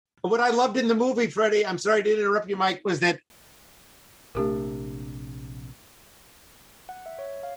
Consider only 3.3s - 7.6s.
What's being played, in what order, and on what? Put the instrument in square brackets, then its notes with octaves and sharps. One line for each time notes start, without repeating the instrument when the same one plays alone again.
[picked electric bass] A#1 C3 D4 [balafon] A3 G4 A#4
[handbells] F#5
E5
C#5
F5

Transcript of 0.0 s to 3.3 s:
What I loved in the movie, Fredde, I'm sorry to interrupt you, Mike, was that